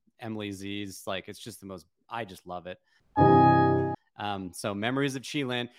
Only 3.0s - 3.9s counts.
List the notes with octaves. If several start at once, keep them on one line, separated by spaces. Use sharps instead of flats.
G2 C3 E3 D#5 G#5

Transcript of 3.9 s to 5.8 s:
Um, so memories of Qilin.